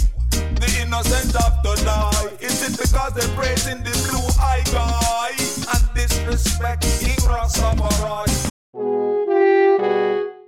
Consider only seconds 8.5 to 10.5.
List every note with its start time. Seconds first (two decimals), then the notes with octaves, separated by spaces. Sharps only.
8.74 B2 G#3 B3 F#4 G#4
9.26 F4 G4
9.78 B2 G3 B3 F#4 G#4